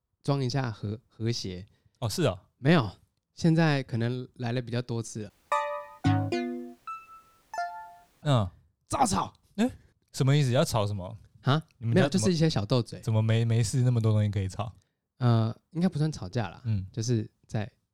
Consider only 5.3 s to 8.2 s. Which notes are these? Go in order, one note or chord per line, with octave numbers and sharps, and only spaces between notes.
D5 A5 B5 D6 D#6 A#6
G#2 D#3 C#4 F#5
B3 F4
E6
F5 A5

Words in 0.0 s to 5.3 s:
装一下和和谐。哦，是哦，没有，现在可能来了比较多次了。